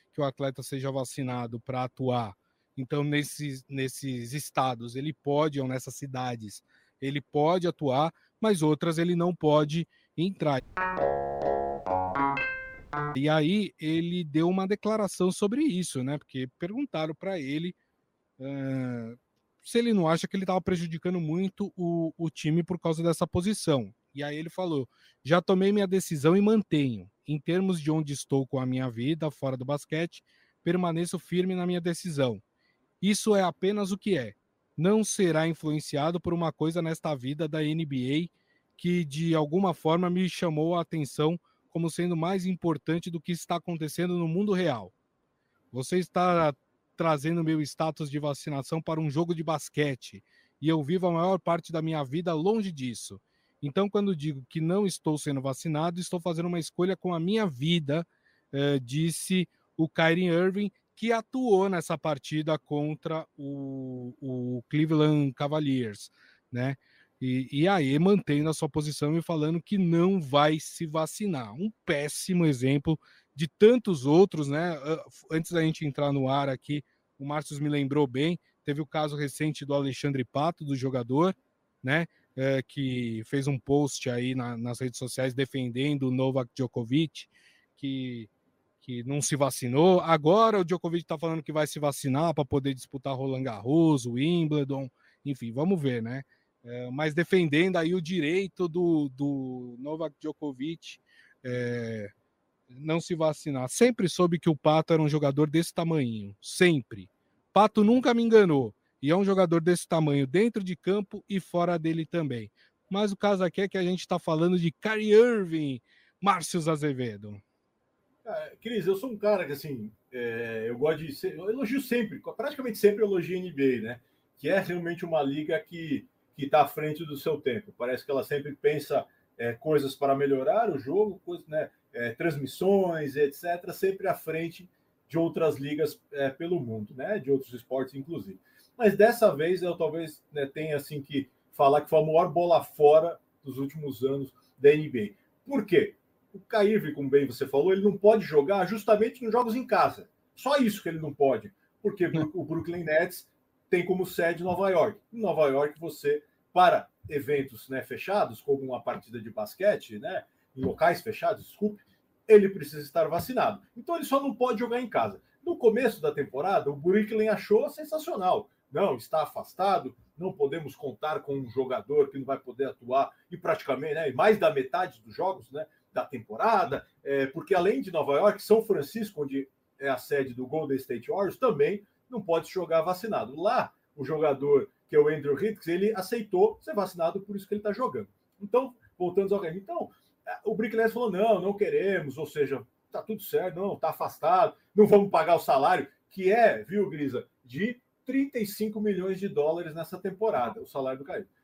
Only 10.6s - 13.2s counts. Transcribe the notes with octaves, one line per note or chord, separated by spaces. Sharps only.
F#3
C#2
C#2
F#2
C#3
C5
D3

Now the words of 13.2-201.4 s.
E aí ele deu uma declaração sobre isso, né? Porque perguntaram para ele uh, se ele não acha que ele estava prejudicando muito o, o time por causa dessa posição. E aí ele falou: já tomei minha decisão e mantenho. Em termos de onde estou com a minha vida fora do basquete, permaneço firme na minha decisão. Isso é apenas o que é. Não será influenciado por uma coisa nesta vida da NBA que de alguma forma me chamou a atenção como sendo mais importante do que está acontecendo no mundo real. Você está trazendo meu status de vacinação para um jogo de basquete e eu vivo a maior parte da minha vida longe disso. Então, quando digo que não estou sendo vacinado, estou fazendo uma escolha com a minha vida, eh, disse o Kyrie Irving, que atuou nessa partida contra o, o Cleveland Cavaliers, né? E, e aí mantendo a sua posição e falando que não vai se vacinar. Um péssimo exemplo de tantos outros, né? Antes da gente entrar no ar aqui, o Márcio me lembrou bem, teve o caso recente do Alexandre Pato, do jogador, né? É, que fez um post aí na, nas redes sociais defendendo o Novak Djokovic, que, que não se vacinou. Agora o Djokovic está falando que vai se vacinar para poder disputar Roland Garros, o Wimbledon, enfim, vamos ver, né? É, mas defendendo aí o direito do, do Novak Djokovic é, não se vacinar. Sempre soube que o Pato era um jogador desse tamanho, sempre. Pato nunca me enganou, e é um jogador desse tamanho dentro de campo e fora dele também. Mas o caso aqui é que a gente está falando de Kyrie Irving, Márcio Azevedo. É, Cris, eu sou um cara que assim, é, eu gosto de ser, eu elogio sempre, praticamente sempre elogio a NBA, né? Que é realmente uma liga que que está à frente do seu tempo. Parece que ela sempre pensa é, coisas para melhorar o jogo, coisas, né, é, transmissões, etc., sempre à frente de outras ligas é, pelo mundo, né, de outros esportes, inclusive. Mas dessa vez eu talvez né, tenha assim que falar que foi a maior bola fora dos últimos anos da NBA. Por quê? O Caírve, como bem você falou, ele não pode jogar justamente nos jogos em casa. Só isso que ele não pode, porque o Brooklyn Nets tem como sede Nova York. Em Nova York, você, para eventos né, fechados, como uma partida de basquete, né, em locais fechados, desculpe, ele precisa estar vacinado. Então ele só não pode jogar em casa. No começo da temporada, o Brooklyn achou sensacional. Não, está afastado, não podemos contar com um jogador que não vai poder atuar e praticamente né, mais da metade dos jogos né, da temporada, é, porque além de Nova York, São Francisco, onde é a sede do Golden State Warriors, também não pode jogar vacinado. Lá, o jogador, que é o Andrew Hicks, ele aceitou ser vacinado, por isso que ele está jogando. Então, voltando ao game. Então, é, o Brickless falou: não, não queremos, ou seja, tá tudo certo, não, tá afastado, não vamos pagar o salário, que é, viu, Grisa, de 35 milhões de dólares nessa temporada, o salário do Caio.